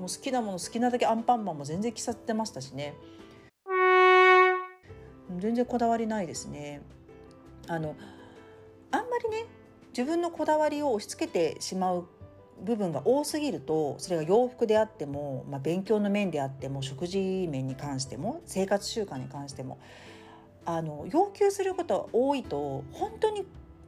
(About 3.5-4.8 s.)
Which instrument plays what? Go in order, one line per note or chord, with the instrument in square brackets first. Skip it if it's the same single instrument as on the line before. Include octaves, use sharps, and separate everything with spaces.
[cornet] F#4